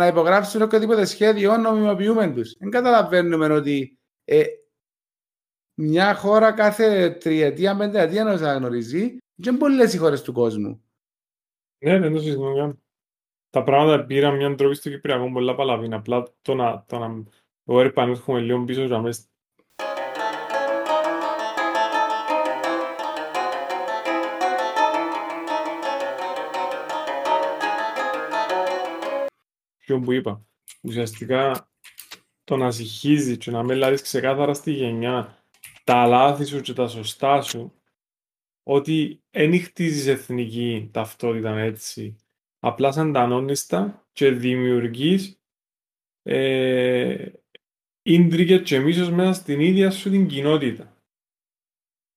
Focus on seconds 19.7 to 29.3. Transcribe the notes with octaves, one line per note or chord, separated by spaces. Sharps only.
G#3 C#4
C3
D#3 A3
D#3
A3 C#4
E3
G#3 D#4
E3
A3 D#4
A3
C4 E4 G#4
A3
D#4 A4
A3
C4 D#4
C3
E3 C4
E3
A3
D#4
D#3
G#3 C4 F#4
C#3
F#3 C4
A3
C4 E4 G#4
G#3
C4 F#4
A3
D#4 A4
E3
G#3 D#4
E3
A3 D#4
E3
A3 C#4
C3
F#3 C4
D#3
F#3 C4
D#3
A3
D#4
C#3
F#3 A3 D#4
D#3
G#3 D#4 G#4
A3
C4 E4 G#4
D#3
A3 D#4
F#3
C4 F#4
E3
G#3 C#4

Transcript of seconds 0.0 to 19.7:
να υπογράψουν οποιοδήποτε σχέδιο νομιμοποιούμε τους. Δεν καταλαβαίνουμε ότι ε, μια χώρα κάθε τριετία, πενταετία να γνωρίζει και είναι πολλές οι χώρες του κόσμου. Ναι, δεν το συζητούμε Τα πράγματα πήραν μια τρόπη στο Κυπριακό πολλά παλαβή. Απλά το να, το να εγώ επανέρχομαι λίγο πίσω για μέσα